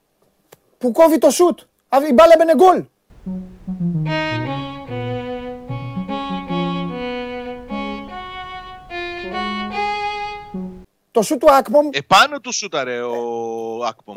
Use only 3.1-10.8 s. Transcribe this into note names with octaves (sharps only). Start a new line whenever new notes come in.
F#3
F#3
F3
D#3
D#4
A#2
B2
C#3 C#4
A#2 B3
B2 C#4
B2
F#3
G#3 C#4
F#3
F3 C#4
B3
G#3 C#4
F#4
F4
F#3
G#3 F#4
G#4
F#3